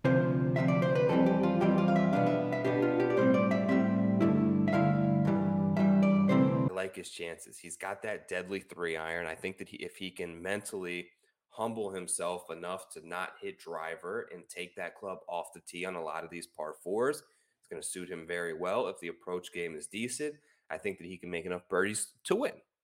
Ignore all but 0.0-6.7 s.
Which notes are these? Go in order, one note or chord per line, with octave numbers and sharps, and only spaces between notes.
D2 C3 F3 C5
D2 C3 F3 E5
D5
C5
B4
F2 E3 G3 C4 A4
G4
F4
F2 E3 G3 C4 G4
F4
F5
E5
B2 B3 D4 F5
E5
E5
B2 B3 D4 G4
F4
G4
D5
A2 G3 C4 C5
D5
E5
A2 G3 C4 E5
G2 D3 A3 E4
E5
G2 D3 A3 E4 F5
G2 E3 G3
G2 E3 G3 E5
D5
D2 C3 E3 A3 C4 C5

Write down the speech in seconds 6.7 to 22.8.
like his chances. He's got that deadly three iron. I think that he, if he can mentally humble himself enough to not hit driver and take that club off the tee on a lot of these par fours. It's going to suit him very well if the approach game is decent. I think that he can make enough birdies to win.